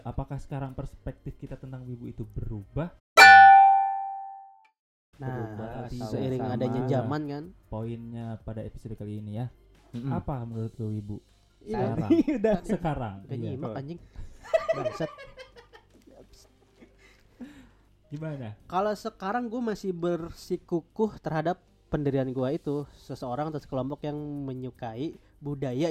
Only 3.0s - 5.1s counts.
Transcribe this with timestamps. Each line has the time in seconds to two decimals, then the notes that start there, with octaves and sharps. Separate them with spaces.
3.17 E5 G5 A5 F#6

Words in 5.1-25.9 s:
nah Berubah, sama- seiring sama. adanya zaman kan Poinnya pada episode kali ini ya. Mm-mm. Apa menurut lu wibu? Iya. Sekarang. Udah. sekarang. gak Iya. nyimak anjing Bangsat. Gimana? Kalau sekarang gue masih bersikukuh terhadap pendirian gue itu seseorang atau sekelompok yang menyukai budaya